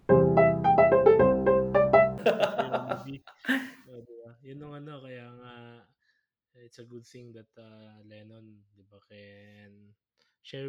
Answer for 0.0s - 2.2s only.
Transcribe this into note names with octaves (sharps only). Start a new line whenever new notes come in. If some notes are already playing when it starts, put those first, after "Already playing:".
E2 C3 E3 G3 C5
E5
G5
E5
C5
A4
C2 C3 G3 C5
C5
D5
E5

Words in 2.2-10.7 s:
o, diba? Yun yung ano, kaya nga, it's a good thing that uh, Lennon, di ba, can share